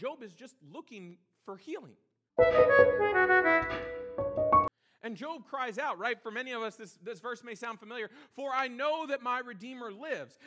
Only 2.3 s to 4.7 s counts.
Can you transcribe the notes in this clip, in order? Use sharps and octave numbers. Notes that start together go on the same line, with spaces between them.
B4 E5
B4 D#5
C#5
B4
G#4
F#4
F#4
E4
C#5
D#5
C#6